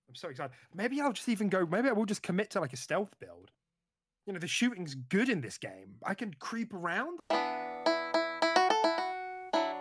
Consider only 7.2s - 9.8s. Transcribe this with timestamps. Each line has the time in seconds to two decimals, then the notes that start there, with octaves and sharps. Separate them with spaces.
7.30 E3 B3 D4 E5
7.86 E4
8.14 E4
8.42 E4
8.56 F#4
8.70 A4
8.84 E4
8.98 F#4
9.53 F#3 D4 E4